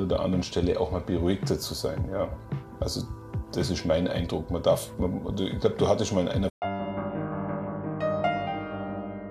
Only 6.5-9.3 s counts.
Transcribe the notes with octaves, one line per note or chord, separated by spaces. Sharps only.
G2 F5
G#1
G#1
D#3
G2
G#1
G#1
D#3
G2 D#5
G#1
F5
G#1
G5
D#3
G2
G#1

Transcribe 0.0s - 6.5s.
oder anderen Stelle auch mal beruhigter zu sein. Ja. Also das ist mein Eindruck. Man darf, man, ich glaube, du hattest mal in einer